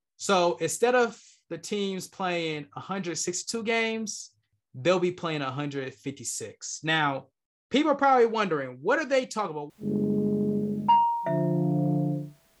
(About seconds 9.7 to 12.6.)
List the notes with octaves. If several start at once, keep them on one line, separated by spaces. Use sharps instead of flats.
G1 G#3
A#5
D3 F3 E5